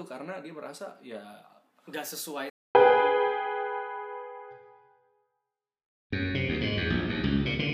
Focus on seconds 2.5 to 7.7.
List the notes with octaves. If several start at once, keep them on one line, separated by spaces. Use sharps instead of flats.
G#4 B4 G5
F#2
C3
D2
G#2
E2
A#1
D#2
C#2
A#2
D3